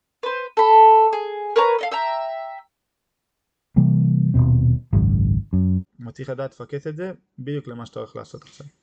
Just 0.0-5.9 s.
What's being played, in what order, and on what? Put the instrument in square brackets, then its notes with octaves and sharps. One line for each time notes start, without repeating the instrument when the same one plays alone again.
[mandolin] B4 C5
A4 B5
G#4
A#4 B4 C#5 A#5
A4 D#5 F5
E5 G5 A#5
[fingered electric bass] C3 E3 G3 A#3
D#1 C#2 B2 C4
G#1 C#2 F#2
F#2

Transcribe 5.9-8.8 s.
אבל צריך לדעת לפקס את זה בדיוק למה שאתה הולך לעשות עכשיו.